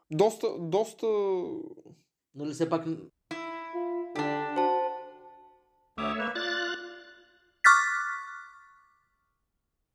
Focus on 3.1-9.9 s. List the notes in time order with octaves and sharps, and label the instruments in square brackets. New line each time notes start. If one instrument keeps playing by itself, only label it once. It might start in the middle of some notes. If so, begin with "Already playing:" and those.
[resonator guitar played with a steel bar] E4
[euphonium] F4
[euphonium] D3 [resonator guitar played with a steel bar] D4 G4
[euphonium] F#4 [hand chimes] C5 A5
[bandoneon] D2 D6 D#6 [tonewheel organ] A3 C#5 E5
[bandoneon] A#3 B4
[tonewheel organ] F4 F#6 A6 [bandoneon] D5
[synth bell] C#6 D6 F6 F#6 A6 B6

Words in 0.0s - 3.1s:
Доста, доста Нали все пак